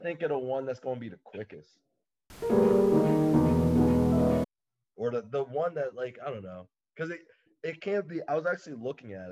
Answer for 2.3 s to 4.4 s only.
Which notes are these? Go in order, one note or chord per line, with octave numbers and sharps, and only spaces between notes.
A#4
A#2 G3 A#3 G#4 B4
D#3 A#3 D#4
E2 B2 A#3 D#4
E2 B2 G#3 B3 D#4 G#4 B4
E5
A#2 A#3 C#4 B4 D#5